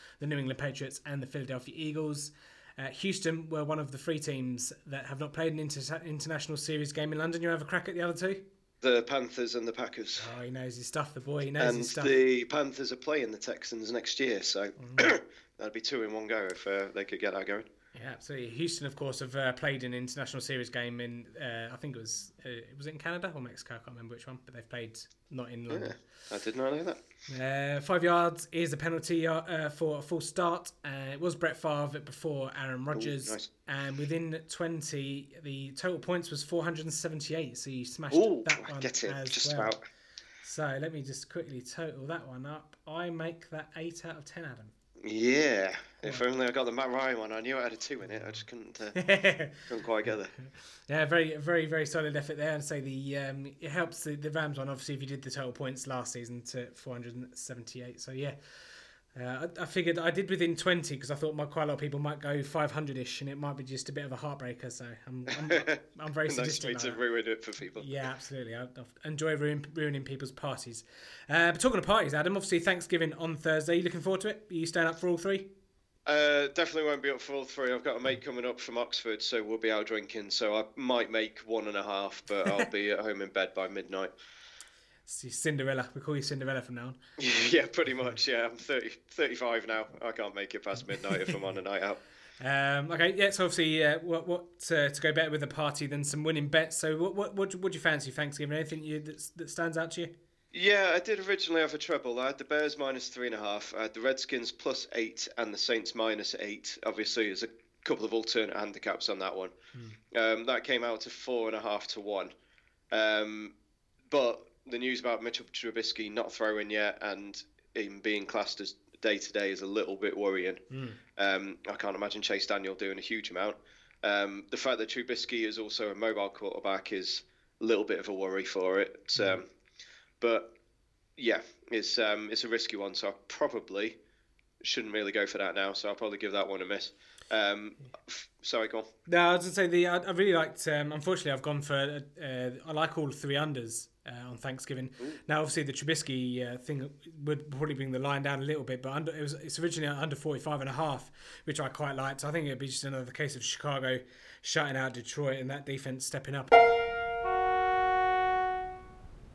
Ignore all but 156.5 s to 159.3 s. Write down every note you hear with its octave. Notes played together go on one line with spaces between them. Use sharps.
A#4 F5
F#4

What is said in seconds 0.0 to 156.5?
the New England Patriots and the Philadelphia Eagles. Uh, Houston were one of the three teams that have not played an inter- international series game in London. You have a crack at the other two? the Panthers and the Packers. Oh, he knows his stuff, the boy. He knows and his stuff. the Panthers are playing the Texans next year, so Mm. that'd be two in one go if uh, they could get that going. Yeah, absolutely. Houston, of course, have uh, played an international series game in, uh, I think it was, uh, was it in Canada or Mexico? I can't remember which one, but they've played not in London. I did not know that. Uh, five yards is a penalty uh, for a false start. Uh, it was Brett Favre before Aaron Rodgers. nice. And within 20, the total points was 478. So you smashed Ooh, that one get it, as just well. about. So let me just quickly total that one up. I make that 8 out of 10, Adam. Yeah, if only I got the Matt Ryan one. I knew I had a two in it. I just couldn't, uh, couldn't quite get there. Yeah, very, very, very solid effort there. And say the um, it helps the, the Rams one. Obviously, if you did the total points last season to 478. So yeah, uh, I, I figured I did within 20 because I thought my, quite a lot of people might go 500 ish, and it might be just a bit of a heartbreaker. So I'm, I'm, I'm very nice sadistic. way like to ruin it for people. Yeah, absolutely. I, I enjoy ruin, ruining people's parties. Uh, but talking of parties, Adam, obviously Thanksgiving on Thursday. You looking forward to it? Are you staying up for all three? Uh, definitely won't be up for all three. I've got a mate coming up from Oxford, so we'll be out drinking. So I might make one and a half, but I'll be at home in bed by midnight. Cinderella. We call you Cinderella from now on. yeah, pretty much. Yeah, I'm 30, 35 now. I can't make it past midnight if I'm on a night out. Um, okay, yeah. So obviously, uh, what what uh, to go better with a party than some winning bets? So what what what would you fancy Thanksgiving? Anything you that's, that stands out to you? Yeah, I did originally have a treble. I had the Bears minus three and a half. I had the Redskins plus eight and the Saints minus eight. Obviously, there's a couple of alternate handicaps on that one. Um, that came out to four and a half to one. Um, but the news about Mitchell Trubisky not throwing yet and him being classed as day to day is a little bit worrying. Um, I can't imagine Chase Daniel doing a huge amount. Um, the fact that Trubisky is also a mobile quarterback is a little bit of a worry for it. Um, but yeah, it's um, it's a risky one, so I probably shouldn't really go for that now. So I'll probably give that one a miss. Um, f- sorry, go on. No, I was going to say the I, I really liked. Um, unfortunately, I've gone for. Uh, I like all three unders uh, on Thanksgiving. Now, obviously, the Trubisky uh, thing would probably bring the line down a little bit, but under, it was it's originally under 45 and a half, which I quite liked. So I think it'd be just another case of Chicago shutting out Detroit and that defense stepping up.